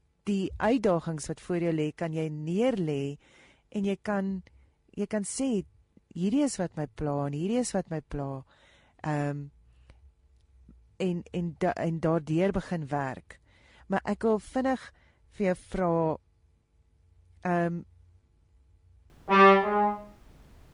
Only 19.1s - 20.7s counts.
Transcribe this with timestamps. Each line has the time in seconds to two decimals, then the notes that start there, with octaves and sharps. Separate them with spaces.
19.29 G3
19.62 G#3